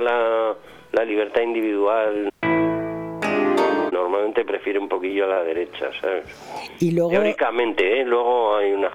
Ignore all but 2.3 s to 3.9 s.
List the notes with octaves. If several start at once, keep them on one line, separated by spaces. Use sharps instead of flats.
A1 E4
C3 G#3 D4 F4 G4 G#4
A3 A#3 D#4